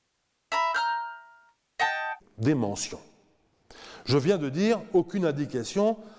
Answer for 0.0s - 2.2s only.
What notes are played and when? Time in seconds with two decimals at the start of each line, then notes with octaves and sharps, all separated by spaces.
0.52 E5 A#5 B5
0.74 A#5 F6 G6
1.80 D#5 F#5 G5 A5